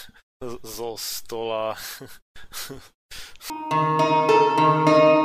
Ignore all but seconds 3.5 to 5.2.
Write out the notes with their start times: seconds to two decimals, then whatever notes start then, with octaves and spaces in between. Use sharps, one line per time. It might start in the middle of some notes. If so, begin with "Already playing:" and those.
Already playing: D#4
3.71 D#3
3.99 D#4
4.29 A4
4.57 D#3
4.87 D#4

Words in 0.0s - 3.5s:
zo stola